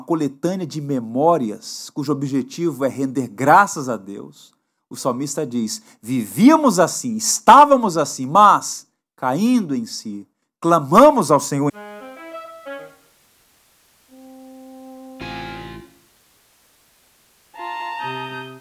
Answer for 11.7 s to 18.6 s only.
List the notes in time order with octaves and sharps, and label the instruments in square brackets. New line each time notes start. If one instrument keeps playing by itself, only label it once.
[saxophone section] G#3
C4
E4
E5
E5
C#4
D#3
[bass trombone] C4
[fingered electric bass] A1 [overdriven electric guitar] F4 G#5
[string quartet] F4 [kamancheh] A5 A#5
[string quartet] C3 D#6 G6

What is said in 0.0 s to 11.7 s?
coletânea de memórias cujo objetivo é render graças a Deus, o salmista diz: Vivíamos assim, estávamos assim, mas, caindo em si, Clamamos ao Senhor